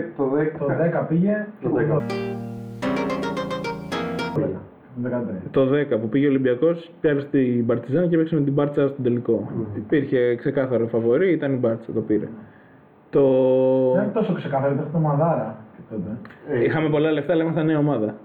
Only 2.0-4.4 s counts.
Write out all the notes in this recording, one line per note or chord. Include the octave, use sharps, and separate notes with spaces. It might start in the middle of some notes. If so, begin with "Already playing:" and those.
Already playing: A#2 G3 A#3
G4
E2 C#3 G3 C4
A#4
C5
A#4
C5
C5
A#4
F2 E3 A#3 G#4
A#4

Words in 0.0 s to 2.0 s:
το 10. Το 10 πήγε και Το το 10 12.